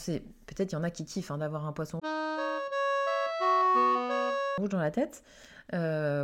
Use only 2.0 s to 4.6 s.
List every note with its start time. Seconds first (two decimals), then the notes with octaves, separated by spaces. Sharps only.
2.03 D#4
2.38 C#5
2.71 C#5
3.07 E5
3.40 F#4
3.75 B3
4.09 C#5